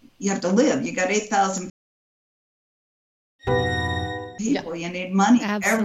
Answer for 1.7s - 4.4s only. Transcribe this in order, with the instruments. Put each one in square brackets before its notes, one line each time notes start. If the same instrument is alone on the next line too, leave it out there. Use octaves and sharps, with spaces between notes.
[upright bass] F2 B2 [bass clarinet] G#2 [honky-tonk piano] G4 B4 [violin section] A#6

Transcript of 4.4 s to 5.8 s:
people. Yeah. You need money Absolutely.